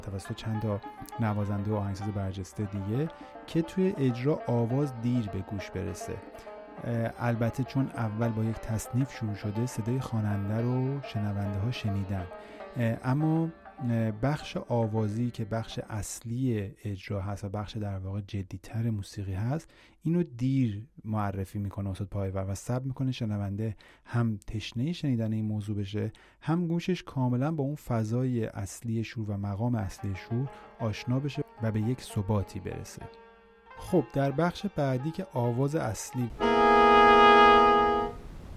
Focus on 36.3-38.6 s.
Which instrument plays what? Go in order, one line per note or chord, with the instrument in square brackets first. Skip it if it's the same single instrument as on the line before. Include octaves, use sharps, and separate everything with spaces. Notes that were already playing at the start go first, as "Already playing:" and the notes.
[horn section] A#3 B3 E4 G#4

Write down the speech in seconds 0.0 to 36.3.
توسط چند تا نوازنده و آهنگساز برجسته دیگه که توی اجرا آواز دیر به گوش برسه. البته چون اول با یک تصنیف شروع شده صدای خواننده رو شنونده ها شنیدن. اما بخش آوازی که بخش اصلی اجرا هست و بخش در واقع جدیتر موسیقی هست اینو دیر معرفی می‌کنه استاد پایور و سب می‌کنه شنونده هم تشنه شنیدن این موضوع بشه هم گوشش کاملا با اون فضای اصلی شور و مقام اصلی شور آشنا بشه و به یک ثباتی برسه. خب در بخش بعدی که آواز اصلی